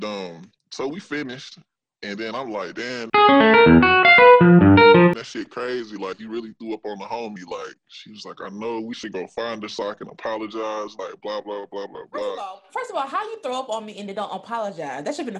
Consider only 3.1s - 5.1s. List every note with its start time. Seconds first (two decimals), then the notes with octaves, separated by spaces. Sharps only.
3.14 G#4
3.29 C#4
3.40 A3
3.54 A#4
3.66 E2
3.83 F#4
4.05 F5
4.18 B4
4.41 F3
4.61 G2
4.77 A#4
4.94 F3